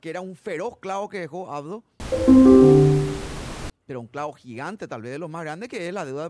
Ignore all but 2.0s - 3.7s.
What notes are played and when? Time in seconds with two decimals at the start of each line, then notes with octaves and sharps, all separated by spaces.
2.12 C5
2.28 C4
2.45 G4
2.61 D3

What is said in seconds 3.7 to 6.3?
pero un clavo gigante, tal vez de los más grandes, que es la deuda de